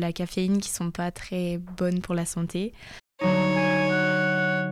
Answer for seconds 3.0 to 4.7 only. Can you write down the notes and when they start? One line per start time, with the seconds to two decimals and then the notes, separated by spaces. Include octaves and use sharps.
3.21 D3 F#3 D#4 C#5
3.56 G#5
3.91 F#5